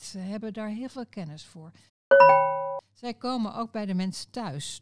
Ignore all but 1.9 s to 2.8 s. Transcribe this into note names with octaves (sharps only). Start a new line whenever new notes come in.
C#5
B5
G5